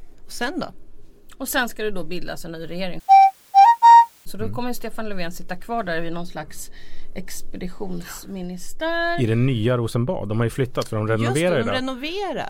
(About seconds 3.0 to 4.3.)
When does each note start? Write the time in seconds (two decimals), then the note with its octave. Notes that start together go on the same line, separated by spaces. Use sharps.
3.09 G5
3.54 G5
3.64 A#5
3.82 A#5